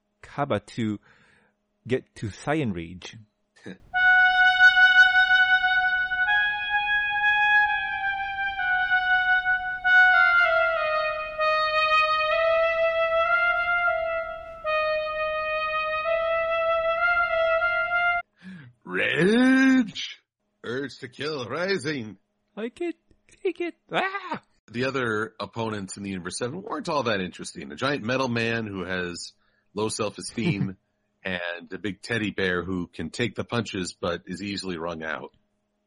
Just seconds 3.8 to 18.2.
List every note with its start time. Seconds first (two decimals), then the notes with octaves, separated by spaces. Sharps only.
3.93 F#5
5.79 F#5
6.26 G#5
6.72 G#5
7.19 G#5
7.65 G5
8.59 F#5
9.83 F#5
10.13 F5
10.45 E5
10.76 D#5
11.38 D#5
12.31 E5
13.25 F5
13.55 F5
13.87 E5
14.64 D#5
15.11 D#5
16.04 E5
16.97 F5
17.29 E5
17.60 F5
17.90 F5